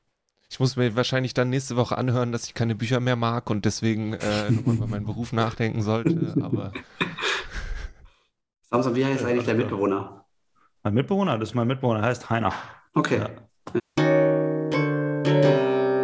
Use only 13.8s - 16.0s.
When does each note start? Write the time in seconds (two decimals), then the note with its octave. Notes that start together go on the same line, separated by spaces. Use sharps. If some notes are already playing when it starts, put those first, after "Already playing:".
13.97 D#3 C#4 F#4 D6
14.72 D3 C5 C#6
15.25 D3 F#3 A#4 E5
15.42 C3 G3 C#4